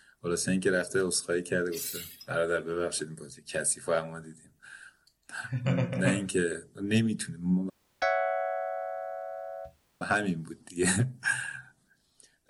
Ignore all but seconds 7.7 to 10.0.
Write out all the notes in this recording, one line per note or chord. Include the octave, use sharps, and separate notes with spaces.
C#5 E5 F#5 G#6